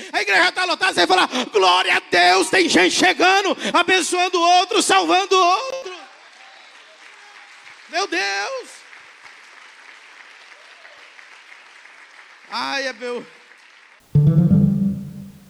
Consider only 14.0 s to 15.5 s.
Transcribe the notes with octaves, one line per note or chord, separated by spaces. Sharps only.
D3
E3
F3
F2 D3 G3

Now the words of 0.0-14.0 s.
A igreja está lotada, você vai falar: glória a Deus, tem gente chegando, abençoando o outro, salvando o outro. Meu Deus! Ai, é meu.